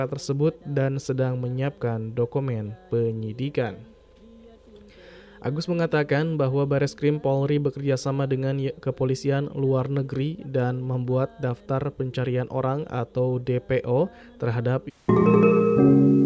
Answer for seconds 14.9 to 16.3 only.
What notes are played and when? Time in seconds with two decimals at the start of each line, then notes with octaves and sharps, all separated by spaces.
15.08 A#2 F3 G#3 F#4
15.16 G#4
15.26 A#4
15.34 G#4
15.43 A#4
15.76 C#3 G#3 C#4 F#4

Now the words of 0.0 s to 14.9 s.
tersebut dan sedang menyiapkan dokumen penyidikan. Agus mengatakan bahwa Bareskrim Polri bekerjasama dengan kepolisian luar negeri dan membuat daftar pencarian orang atau DPO terhadap